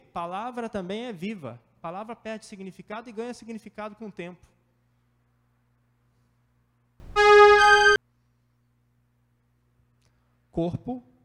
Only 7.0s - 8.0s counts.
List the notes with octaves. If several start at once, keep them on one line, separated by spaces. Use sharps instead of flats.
G#4
G6